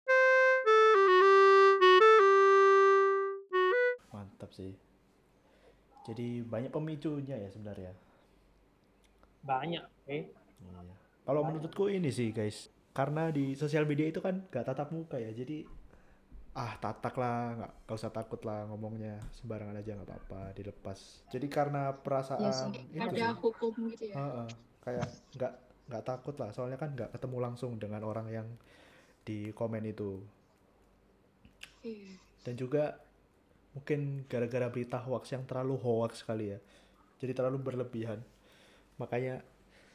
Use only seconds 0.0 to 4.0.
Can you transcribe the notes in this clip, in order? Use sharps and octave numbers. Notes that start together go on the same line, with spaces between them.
C5
A4
G4
F#4
G4
F#4
A4
G4
F#4
B4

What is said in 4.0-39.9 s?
mantap sih. Jadi banyak pemicunya ya sebenarnya. Banyak, oke. Iya. Kalau menurutku ini sih guys, karena di sosial media itu kan gak tatap muka ya, jadi ah tatak lah, nggak nggak usah takut lah ngomongnya sembarangan aja nggak apa-apa, dilepas. Jadi karena perasaan Iya sih, itu ada sih, hukum gitu ya Heeh, kayak nggak nggak takut lah, soalnya kan nggak ketemu langsung dengan orang yang di komen itu. Iya. Dan juga mungkin gara-gara berita hoax yang terlalu hoax kali ya. Jadi terlalu berlebihan. Makanya